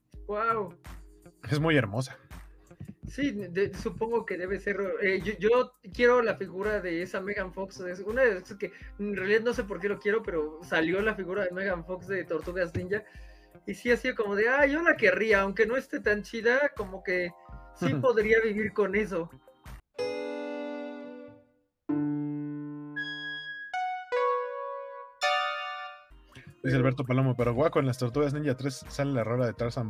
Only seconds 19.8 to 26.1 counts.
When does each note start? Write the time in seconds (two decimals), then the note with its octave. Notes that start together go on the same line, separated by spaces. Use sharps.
19.99 B3 D4 G#4 B4
21.89 D3
22.96 G#6
23.74 F#5
24.12 B4 C#5
25.21 D5 F#5 D#6 F6 A6